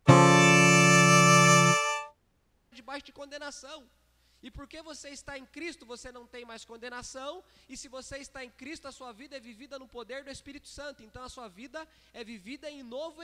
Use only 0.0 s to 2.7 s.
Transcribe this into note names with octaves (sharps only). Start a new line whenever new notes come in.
C#3 F3 A4 D5 A5